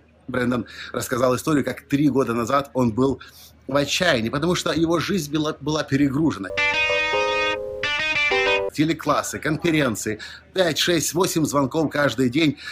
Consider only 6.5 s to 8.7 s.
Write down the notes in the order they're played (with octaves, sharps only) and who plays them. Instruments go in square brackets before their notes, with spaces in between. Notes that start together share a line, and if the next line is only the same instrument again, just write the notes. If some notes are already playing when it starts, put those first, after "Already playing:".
Already playing: [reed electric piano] B4 D5
[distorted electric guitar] D4
D#4
[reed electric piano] B4 D5
G#4 C5
[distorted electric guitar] D4
D#4
D4
[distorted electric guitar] C4 [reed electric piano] G4 B4
[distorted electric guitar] D#4 [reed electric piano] B4 D5